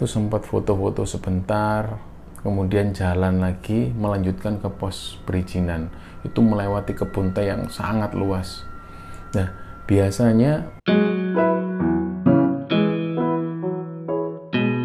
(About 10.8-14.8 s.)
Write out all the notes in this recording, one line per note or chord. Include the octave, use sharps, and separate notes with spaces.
F#3 G#3
E4 B4 E5
E2
C#3 E3 C#4
E3 G#3
B3 E4
F#3
E4 G#4 C#5
B2 G#3